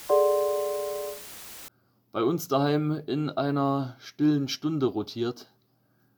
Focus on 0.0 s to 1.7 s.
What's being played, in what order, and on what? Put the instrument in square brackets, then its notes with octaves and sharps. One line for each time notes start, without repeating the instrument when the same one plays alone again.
[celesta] G#4 A4 D5 F#5 C6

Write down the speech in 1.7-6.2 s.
bei uns daheim in einer stillen Stunde rotiert.